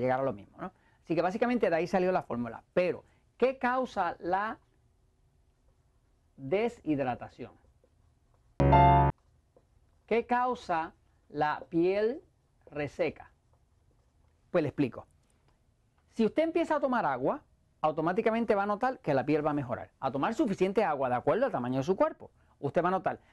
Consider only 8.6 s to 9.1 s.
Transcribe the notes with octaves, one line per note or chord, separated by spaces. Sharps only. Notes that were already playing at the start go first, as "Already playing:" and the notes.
Already playing: C#2 C#3 F#3
F5 A5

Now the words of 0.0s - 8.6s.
llegar a lo mismo. ¿no? Así que básicamente de ahí salió la fórmula. Pero, ¿qué causa la deshidratación?